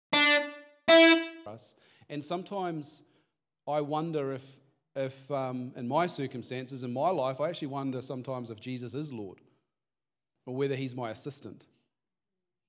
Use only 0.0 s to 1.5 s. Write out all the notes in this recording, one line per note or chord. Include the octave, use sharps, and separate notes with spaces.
D4
E4